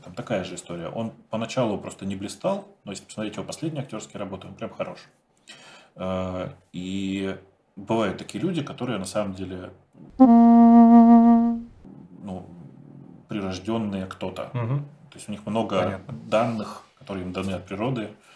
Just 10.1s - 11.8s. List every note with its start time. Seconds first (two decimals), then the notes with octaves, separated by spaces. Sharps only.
10.20 C4
10.26 A#3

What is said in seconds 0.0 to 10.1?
Там такая же история. Он поначалу просто не блистал, но если посмотреть его последние актерские работы, он прям хорош. Э, И бывают такие люди, которые на самом деле